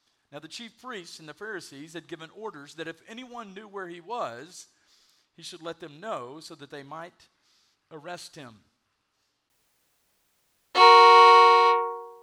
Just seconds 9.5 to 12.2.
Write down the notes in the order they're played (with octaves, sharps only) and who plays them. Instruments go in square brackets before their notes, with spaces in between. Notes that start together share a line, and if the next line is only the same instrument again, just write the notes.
[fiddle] F#4 A#4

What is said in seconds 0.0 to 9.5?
Now, the chief priests and the Pharisees had given orders that if anyone knew where he was, he should let them know so that they might arrest him.